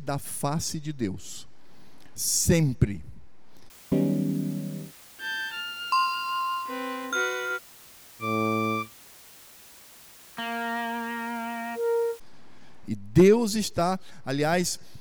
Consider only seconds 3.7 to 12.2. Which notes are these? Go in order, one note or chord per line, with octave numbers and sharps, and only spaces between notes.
D#3 F#3 G3 B3 C#4 D#4
A5 G6
F6
C6
C4 B4
F#4 B4 F6
A2 D6
A#3
A#4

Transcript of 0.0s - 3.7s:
da face de Deus. Sempre.